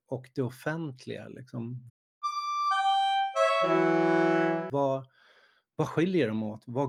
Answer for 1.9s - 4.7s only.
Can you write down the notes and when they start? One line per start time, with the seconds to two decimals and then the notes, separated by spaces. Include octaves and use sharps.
2.24 D6
2.71 G5
3.36 C#5 E5
3.63 E3 F#3 E4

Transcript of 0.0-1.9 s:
och det offentliga, liksom,